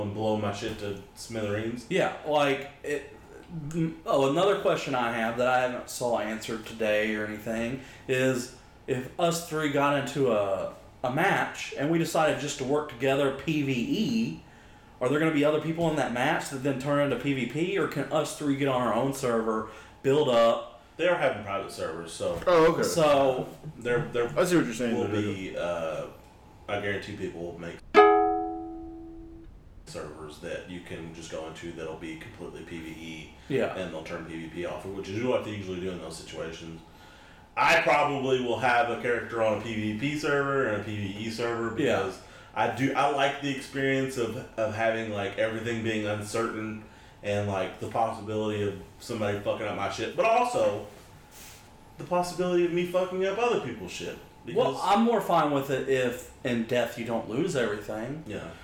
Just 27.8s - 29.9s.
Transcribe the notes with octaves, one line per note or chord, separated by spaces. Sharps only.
E4 G#4 F#5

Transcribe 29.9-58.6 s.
servers that you can just go into that'll be completely PVE. Yeah. And they'll turn PvP off, which is what they usually do in those situations. I probably will have a character on a PvP server and a PvE server because I do. I like the experience of of having like everything being uncertain and like the possibility of somebody fucking up my shit, but also the possibility of me fucking up other people's shit. Because, well, I'm more fine with it if in death you don't lose everything. yeah.